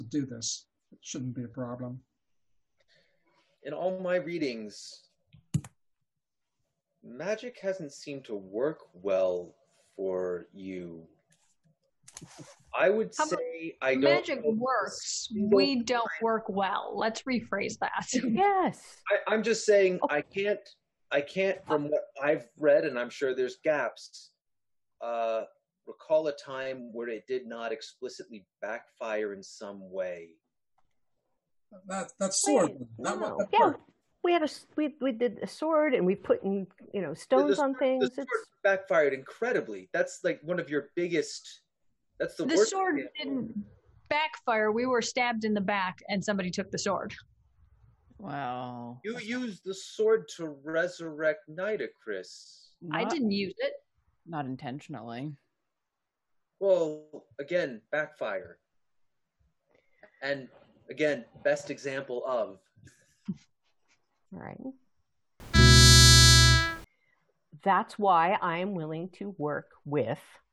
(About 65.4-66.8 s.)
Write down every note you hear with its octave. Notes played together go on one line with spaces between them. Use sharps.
C#2 B2 E4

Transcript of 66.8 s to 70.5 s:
That's why I am willing to work with